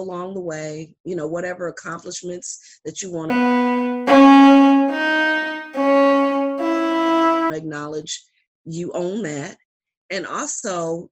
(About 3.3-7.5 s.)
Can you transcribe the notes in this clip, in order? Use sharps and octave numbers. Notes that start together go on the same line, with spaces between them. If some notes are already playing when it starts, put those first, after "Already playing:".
Already playing: B3
C#4
D#4
C#4
E4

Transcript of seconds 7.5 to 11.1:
to acknowledge you own that. And also